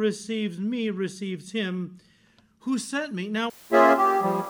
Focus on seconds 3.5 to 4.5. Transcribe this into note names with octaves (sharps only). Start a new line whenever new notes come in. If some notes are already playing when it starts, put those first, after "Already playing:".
A#3 C#4 F4 G#4 E5
G4
F3 G3